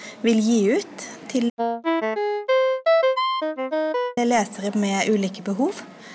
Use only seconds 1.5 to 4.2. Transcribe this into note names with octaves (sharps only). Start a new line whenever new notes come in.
A#3
E4
A3
G#4
C5
E5
C5
C6
D#4
C4
D#4
B4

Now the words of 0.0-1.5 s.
vil gi ut, til